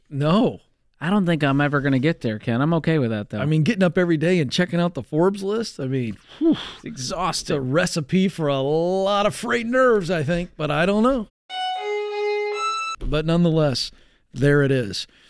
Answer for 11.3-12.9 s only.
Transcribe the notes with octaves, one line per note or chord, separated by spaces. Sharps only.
F#5
G#4
G#4
E6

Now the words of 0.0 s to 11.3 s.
No. I don't think I'm ever going to get there, Ken. I'm okay with that though. I mean, getting up every day and checking out the Forbes list, I mean, whew, it's exhausting. It's a recipe for a lot of frayed nerves, I think, but I don't know.